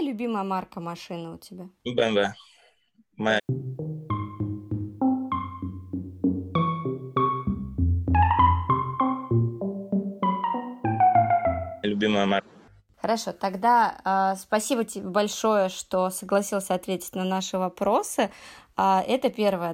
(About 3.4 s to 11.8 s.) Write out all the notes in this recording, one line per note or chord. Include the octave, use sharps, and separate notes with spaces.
C3
D#3
G#2 C6
G#2
G#2
C4
F#2 C6
F#2
F#2
F#2
E3 C#6
C3
C3 C#6
C2
F2
F2
G#5
A5
A#5
F2 B5
C3 C6
C4 C6
A#2
G3
G3
F#3 B5
A#5
B3
A2 G5
F#5
A2 F5
F5
F2 E5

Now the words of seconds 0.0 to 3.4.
любимая марка машины у тебя? BMW. Моя